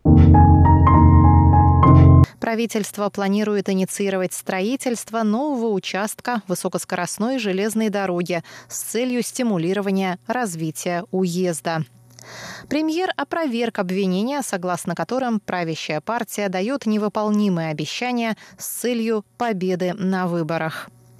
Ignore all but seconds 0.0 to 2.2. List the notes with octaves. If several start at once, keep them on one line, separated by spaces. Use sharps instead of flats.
F1 D#2 D#3
G#5
A#5
C6
F1 D#2 D#3 A#5
G#5
G#5
F1 F2 C3 D#3 C6